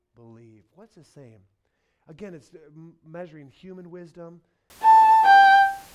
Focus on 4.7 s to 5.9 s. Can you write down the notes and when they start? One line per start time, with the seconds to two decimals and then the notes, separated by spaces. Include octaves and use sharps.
4.83 A5
5.25 G5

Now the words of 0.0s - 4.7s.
believe. What's it saying? Again, it's uh, measuring human wisdom